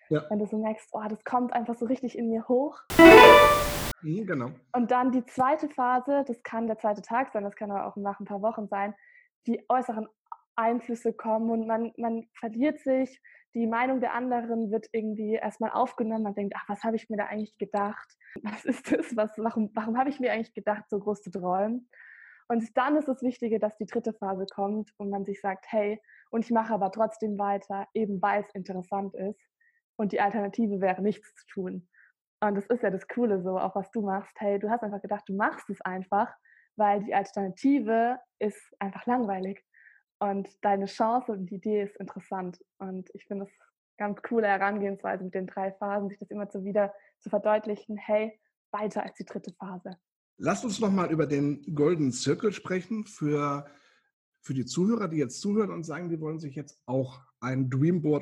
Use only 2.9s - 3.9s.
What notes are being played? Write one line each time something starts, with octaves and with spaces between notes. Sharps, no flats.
E4
F#4
A4
B4
D5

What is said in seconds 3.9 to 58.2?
Mhm, genau. Und dann die zweite Phase, das kann der zweite Tag sein, das kann aber auch nach ein paar Wochen sein, die äußeren Einflüsse kommen und man, man verliert sich, die Meinung der anderen wird irgendwie erstmal aufgenommen. Man denkt, ach, was habe ich mir da eigentlich gedacht? Was ist das? Was, warum, warum habe ich mir eigentlich gedacht, so groß zu träumen? Und dann ist es Wichtige, dass die dritte Phase kommt und man sich sagt, hey, und ich mache aber trotzdem weiter, eben weil es interessant ist. Und die Alternative wäre nichts zu tun. Und das ist ja das Coole so, auch was du machst. Hey, du hast einfach gedacht, du machst es einfach, weil die Alternative ist einfach langweilig. Und deine Chance und die Idee ist interessant. Und ich finde es ganz coole Herangehensweise mit den drei Phasen, sich das immer so wieder zu verdeutlichen, hey, weiter als die dritte Phase. Lass uns noch mal über den Golden Circle sprechen für, für die Zuhörer, die jetzt zuhören und sagen, die wollen sich jetzt auch ein Dreamboard